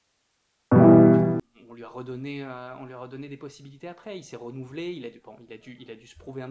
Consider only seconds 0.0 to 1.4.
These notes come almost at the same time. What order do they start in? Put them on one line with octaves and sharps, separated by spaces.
B2 G3 E4 E3